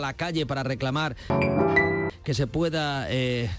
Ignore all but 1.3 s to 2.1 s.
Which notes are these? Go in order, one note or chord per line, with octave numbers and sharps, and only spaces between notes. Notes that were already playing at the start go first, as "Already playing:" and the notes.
Already playing: F#1 E2 C#3 F#3 A3 D7
D7
G2 E3 G3
B6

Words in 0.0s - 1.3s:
la calle para reclamar